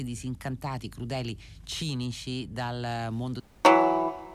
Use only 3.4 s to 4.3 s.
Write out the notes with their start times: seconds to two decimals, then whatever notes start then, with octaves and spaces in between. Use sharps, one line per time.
3.65 E3 F#3